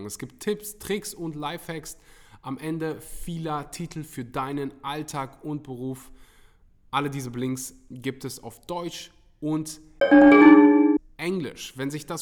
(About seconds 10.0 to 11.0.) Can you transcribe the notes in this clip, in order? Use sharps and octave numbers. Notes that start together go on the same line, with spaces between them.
C#5
D4
D4
G#4
D#4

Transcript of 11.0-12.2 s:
Englisch. Wenn sich das